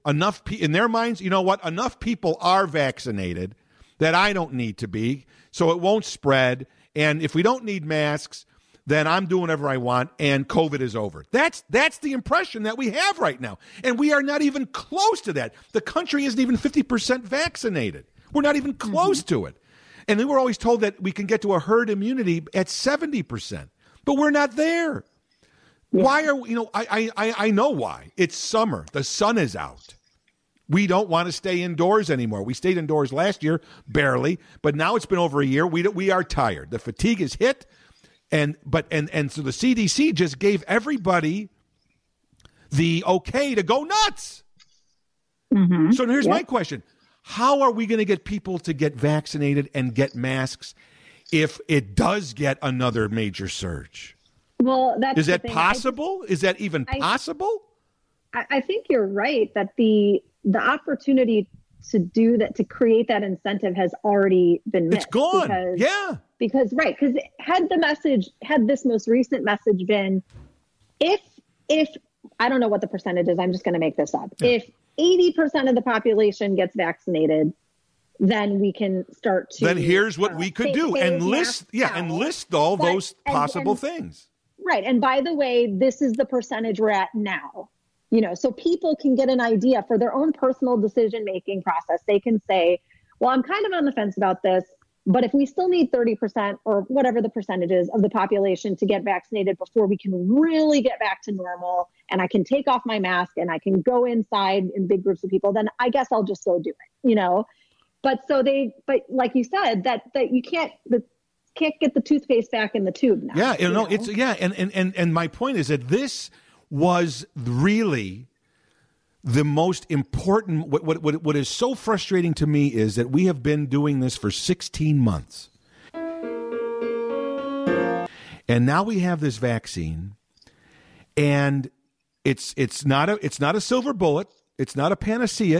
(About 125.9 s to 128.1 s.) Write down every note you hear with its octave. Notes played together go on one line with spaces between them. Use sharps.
E4
A#3
A#3
A#3
C#4
C#4
F3 A#3